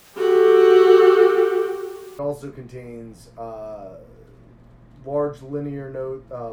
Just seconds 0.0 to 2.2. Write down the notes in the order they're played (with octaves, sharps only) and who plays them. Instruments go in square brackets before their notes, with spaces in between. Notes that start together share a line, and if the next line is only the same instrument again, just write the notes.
[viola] F#4 G4 [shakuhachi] A4